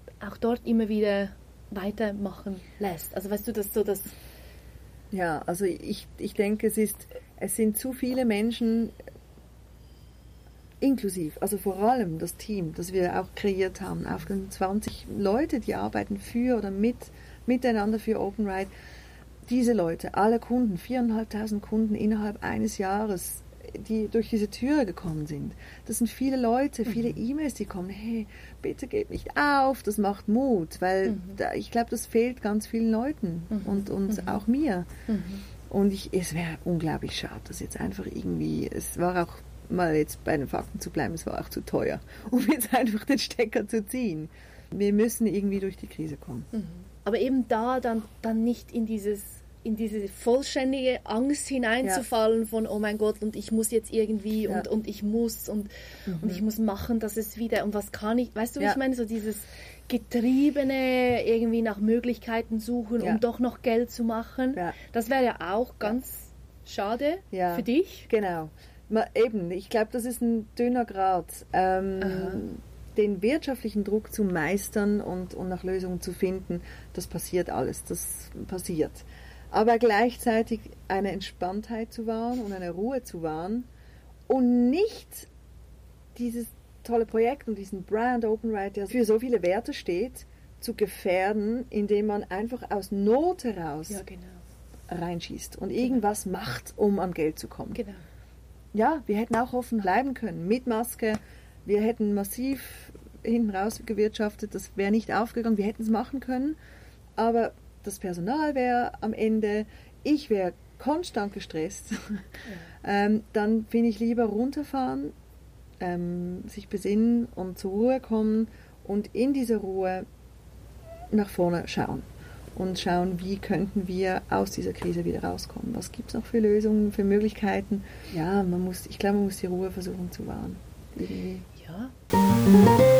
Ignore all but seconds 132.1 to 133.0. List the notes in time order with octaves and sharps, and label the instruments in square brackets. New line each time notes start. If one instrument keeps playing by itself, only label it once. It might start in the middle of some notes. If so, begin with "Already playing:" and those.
[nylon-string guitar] G3 A#4
A#2
G3
G#4
A#2 A#4
C3 C5